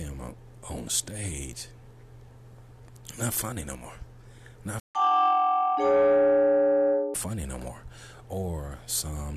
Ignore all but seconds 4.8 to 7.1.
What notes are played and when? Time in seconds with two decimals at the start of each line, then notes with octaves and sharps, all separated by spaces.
4.95 F#5 G5 A5 D6
5.77 D4 G#4 C#5 G5 A5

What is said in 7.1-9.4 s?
funny no more. Or some